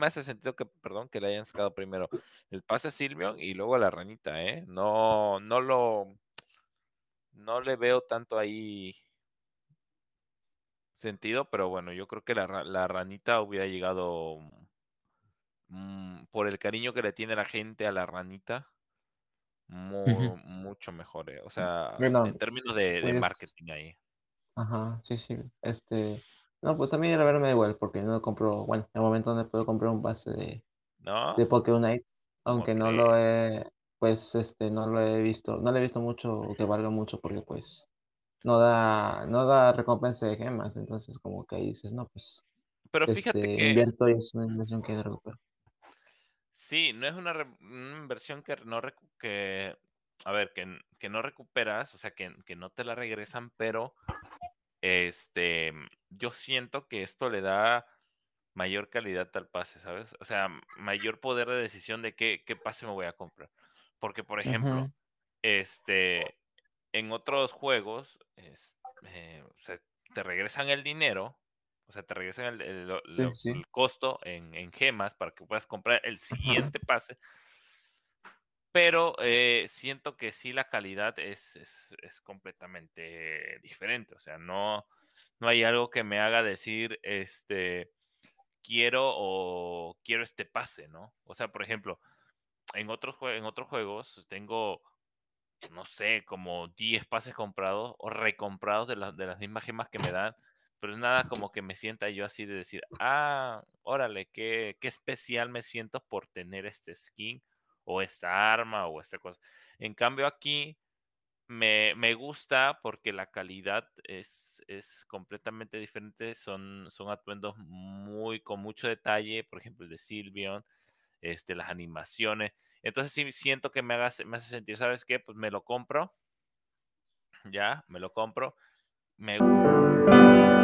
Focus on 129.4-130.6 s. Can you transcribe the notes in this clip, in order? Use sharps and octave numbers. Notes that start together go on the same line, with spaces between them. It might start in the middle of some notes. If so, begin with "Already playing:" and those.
Already playing: G3 B3
D3
G3 B3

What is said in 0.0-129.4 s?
me hace sentido que, perdón, que le hayan sacado primero el pase a Silvion y luego a la ranita, ¿eh? No, no lo. No le veo tanto ahí sentido, pero bueno, yo creo que la, la ranita hubiera llegado mm, por el cariño que le tiene la gente a la ranita, mu- Ujú. mucho mejor, ¿eh? O sea, Bueno, en términos de, de pues, marketing ahí, ajá, sí, sí. Este, no, pues a mí la verdad me da igual, porque no compro, bueno, en el momento donde puedo comprar un pase de, ¿no? de Pokémon Night, ¿Cómo aunque no lo he, pues, este, no lo he visto, no lo he visto mucho o que valga mucho, porque pues no da, no da recompensa de gemas, entonces como que ahí dices, no, pues, Pero fíjate este, que invierto y es una inversión que recupero. Sí, no es una, re- una inversión que no que, a ver, que, que no recuperas, o sea, que, que no te la regresan, pero este, yo siento que esto le da mayor calidad al pase, ¿sabes? O sea, mayor poder de decisión de qué, qué pase me voy a comprar. Porque, por ejemplo, este, en otros juegos, es- eh, o sea, te regresan el dinero, o sea, te regresan el, el- Sí, lo- sí, el costo en, en gemas para que puedas comprar el Ajá. siguiente pase, pero eh, siento que sí la calidad es, es, es completamente diferente, o sea, no, no hay algo que me haga decir, este, quiero o quiero este pase, ¿no? O sea, por ejemplo, en otros, en otros juegos tengo no sé, como 10 pases comprados o recomprados de, las de las mismas gemas que me dan, pero es nada como que me sienta yo así de decir, ah, órale, qué, qué especial me siento por tener este skin o esta arma o esta cosa. En cambio aquí, me, me gusta porque la calidad es, es completamente diferente. Son, son atuendos muy con mucho detalle, por ejemplo, el de Silvion, este, las animaciones. Entonces sí siento que me, haga, me hace sentir, ¿sabes qué? Pues me lo compro, ya, me lo compro, me